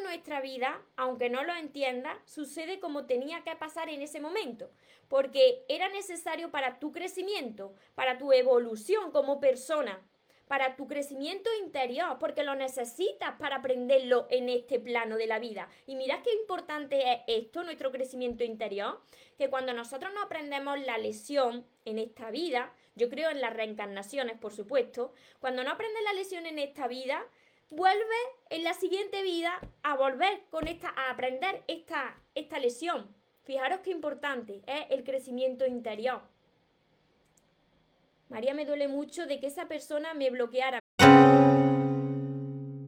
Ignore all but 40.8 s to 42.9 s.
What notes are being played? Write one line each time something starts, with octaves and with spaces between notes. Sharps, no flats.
C#3 C4 B4 F#5